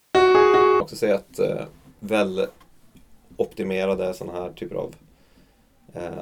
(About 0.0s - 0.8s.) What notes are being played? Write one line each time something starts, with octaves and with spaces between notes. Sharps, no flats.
F#4
G#4
F#4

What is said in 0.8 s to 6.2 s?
också säga att eh, väl optimerade sådana här typer av eh,